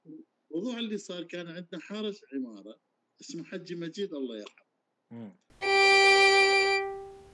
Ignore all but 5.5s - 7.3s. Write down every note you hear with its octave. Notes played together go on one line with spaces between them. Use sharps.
G4 D7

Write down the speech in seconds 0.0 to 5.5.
الموضوع اللي صار كان عندنا حارس عمارة اسمه حجي مجيد الله يرحمه.